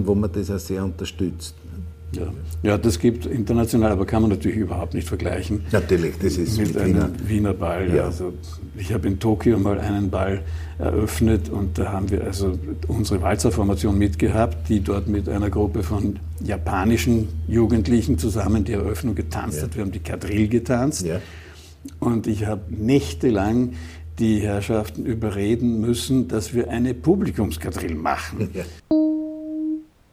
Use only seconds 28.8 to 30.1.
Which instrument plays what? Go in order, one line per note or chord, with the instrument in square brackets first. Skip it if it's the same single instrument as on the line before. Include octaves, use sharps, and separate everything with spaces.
[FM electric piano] D#4